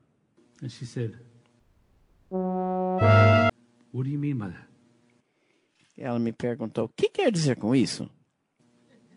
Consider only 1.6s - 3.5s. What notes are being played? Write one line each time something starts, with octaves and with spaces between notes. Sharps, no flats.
F#3
G#2 A#3 E5 F5